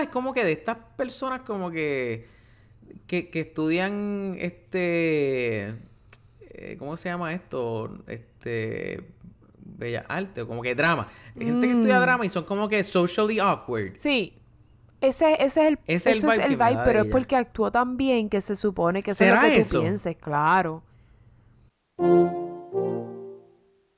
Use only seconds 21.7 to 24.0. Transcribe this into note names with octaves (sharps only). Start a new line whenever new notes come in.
F2 D3 F3 F4
A#2 F3 G4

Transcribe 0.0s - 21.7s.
es como que de estas personas como que que, que estudian este eh, ¿cómo se llama esto? Este bella arte o como que drama. Hay gente que estudia Mm. drama y son como que socially awkward. Sí. Ese, ese es el, Ese es el eso es vibe el pero es porque actuó tan bien que se supone que eso es lo ¿Será que tú eso? pienses, claro.